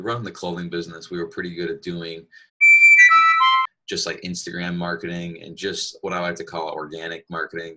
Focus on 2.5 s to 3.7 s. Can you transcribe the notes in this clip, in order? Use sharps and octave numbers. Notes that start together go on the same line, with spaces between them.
D7
B6
E6
C6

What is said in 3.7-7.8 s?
just like Instagram marketing and just what I like to call organic marketing.